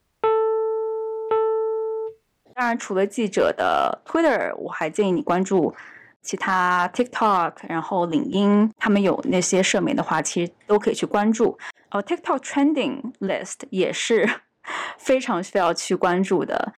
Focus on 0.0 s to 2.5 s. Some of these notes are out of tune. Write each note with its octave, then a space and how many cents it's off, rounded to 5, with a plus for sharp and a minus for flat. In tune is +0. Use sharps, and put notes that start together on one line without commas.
A4 +5
A4 +5